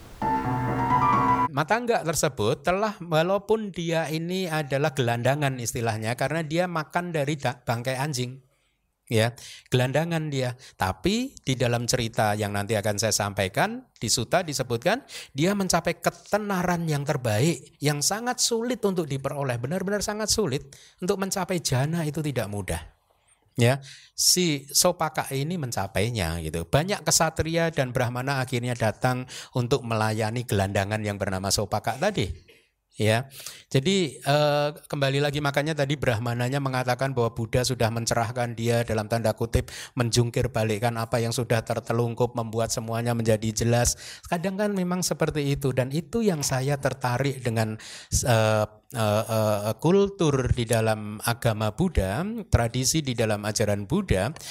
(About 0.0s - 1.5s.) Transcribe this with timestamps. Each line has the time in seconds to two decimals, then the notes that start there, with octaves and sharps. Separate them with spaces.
0.22 C2 A5
0.45 B2
0.67 C2
0.79 A#5
0.90 B2 B5
1.02 D6
1.13 C2 C#6
1.28 B5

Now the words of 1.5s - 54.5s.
Matangga tersebut telah walaupun dia ini adalah gelandangan istilahnya karena dia makan dari bangkai anjing. Ya, gelandangan dia. Tapi di dalam cerita yang nanti akan saya sampaikan di Suta disebutkan dia mencapai ketenaran yang terbaik yang sangat sulit untuk diperoleh, benar-benar sangat sulit untuk mencapai jana itu tidak mudah ya si Sopaka ini mencapainya gitu. Banyak kesatria dan brahmana akhirnya datang untuk melayani gelandangan yang bernama Sopaka tadi ya. Jadi eh, kembali lagi makanya tadi Brahmananya mengatakan bahwa Buddha sudah mencerahkan dia dalam tanda kutip menjungkir balikkan apa yang sudah tertelungkup membuat semuanya menjadi jelas. Kadang kan memang seperti itu dan itu yang saya tertarik dengan eh, uh, uh, kultur di dalam agama Buddha, tradisi di dalam ajaran Buddha,